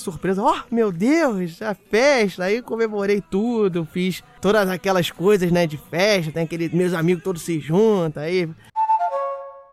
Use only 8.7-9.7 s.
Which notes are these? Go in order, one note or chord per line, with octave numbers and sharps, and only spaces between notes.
A5
A5
F5
C#5